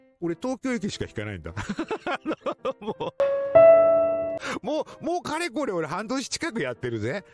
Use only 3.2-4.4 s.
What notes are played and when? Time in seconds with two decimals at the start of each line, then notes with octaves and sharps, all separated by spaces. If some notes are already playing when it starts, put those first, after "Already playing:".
Already playing: C#5
3.55 E5